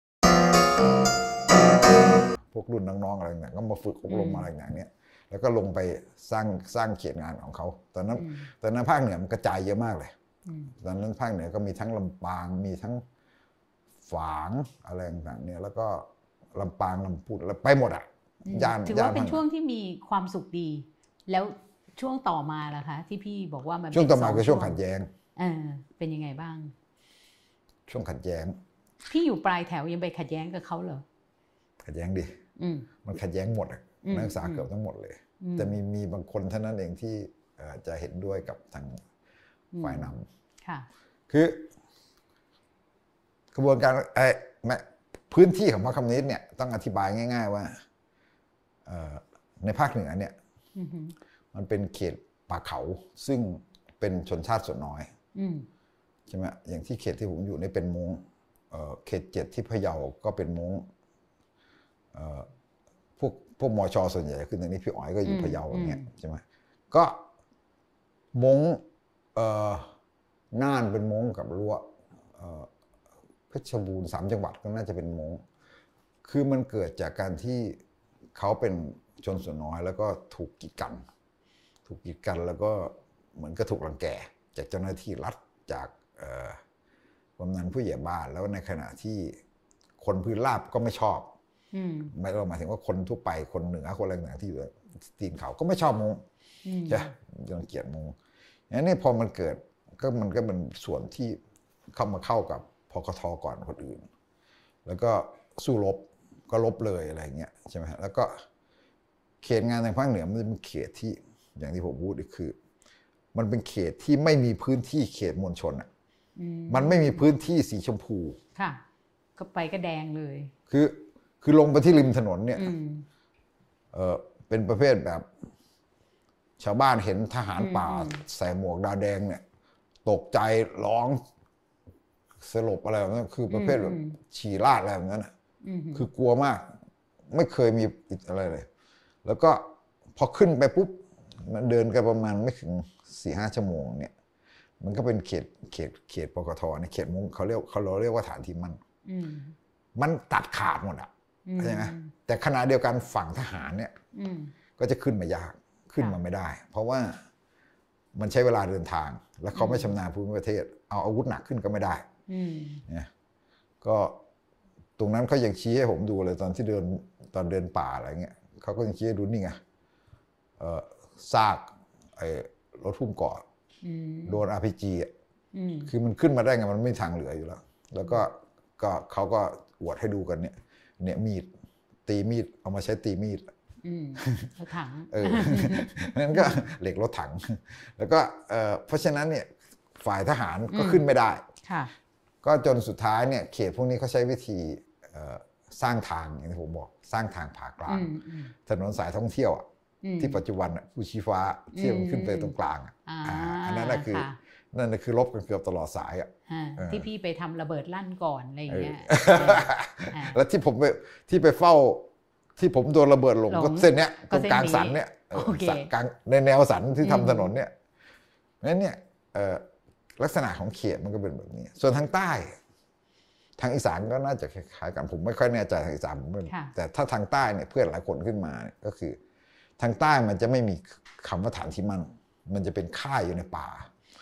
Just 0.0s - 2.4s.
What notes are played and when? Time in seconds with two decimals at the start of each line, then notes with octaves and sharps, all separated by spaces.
0.23 E2 F3 E5 C6
0.53 F4 G#4 C#5
0.78 C2
1.05 F5
1.49 B1 E2 F3 C#4 B5
1.83 C2 F#2 B3 F#4 C5